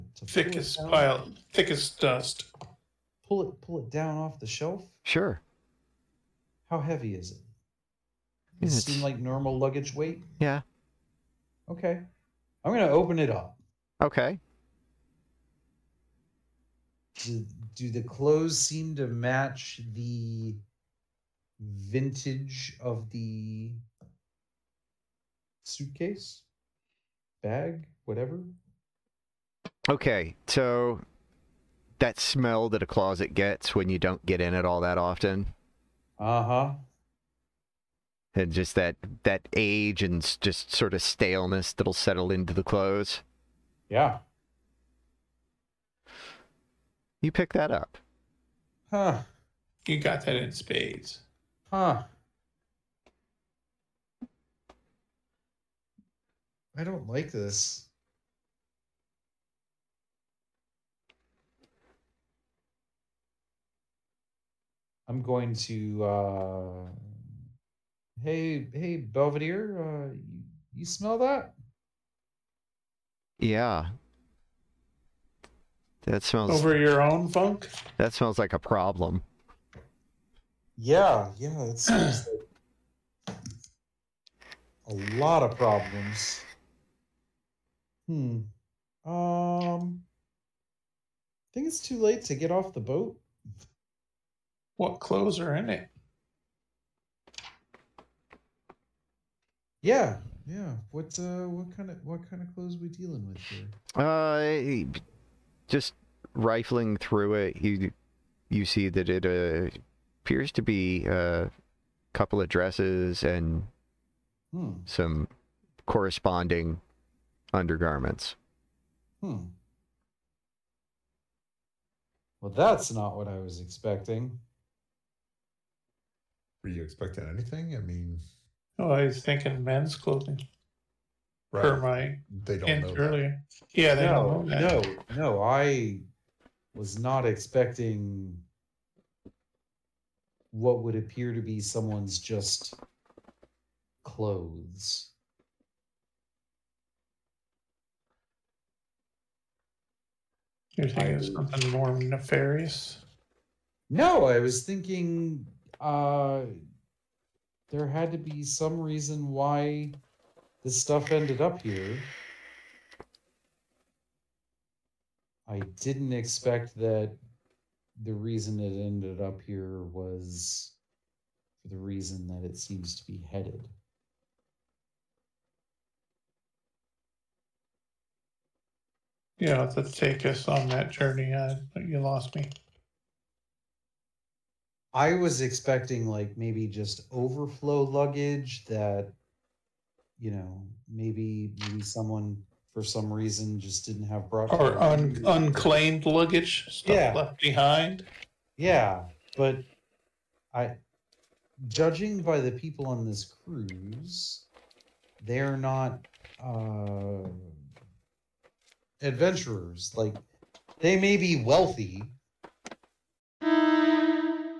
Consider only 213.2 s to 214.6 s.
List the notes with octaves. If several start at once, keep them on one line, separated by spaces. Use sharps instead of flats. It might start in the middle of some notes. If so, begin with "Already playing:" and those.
D#4 E4